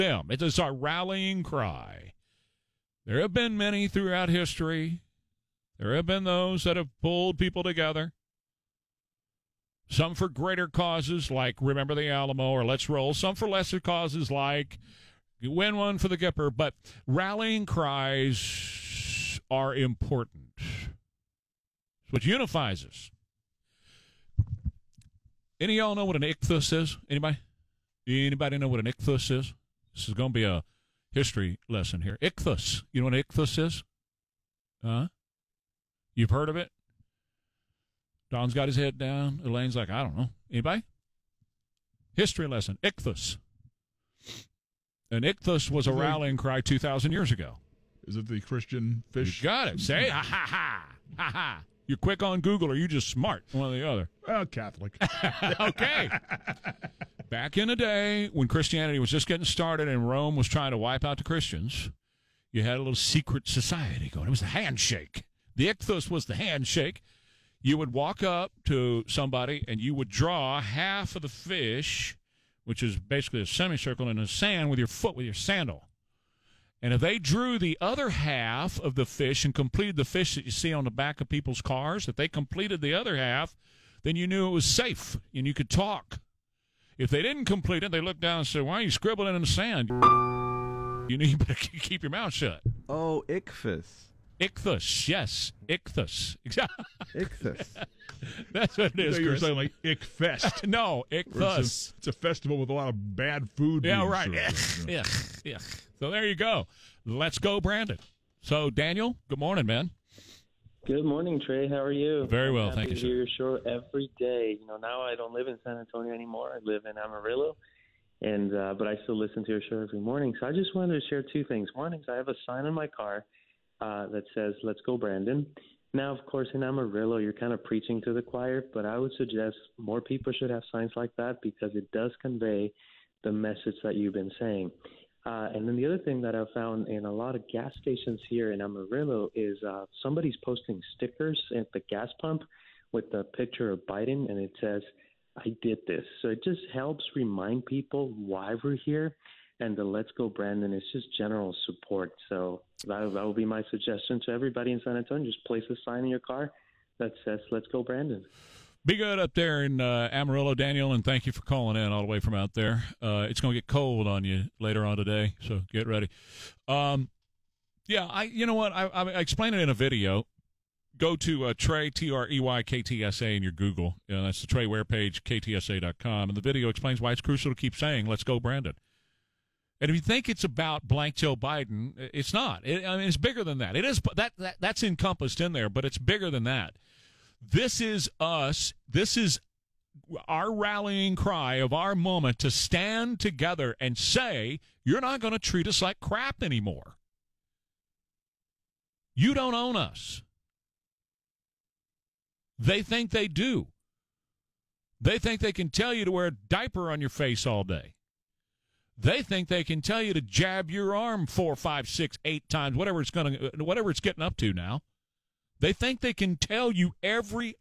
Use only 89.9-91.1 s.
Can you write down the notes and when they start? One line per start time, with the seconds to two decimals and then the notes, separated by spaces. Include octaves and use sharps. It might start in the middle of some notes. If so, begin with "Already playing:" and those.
Already playing: B2
90.02 D6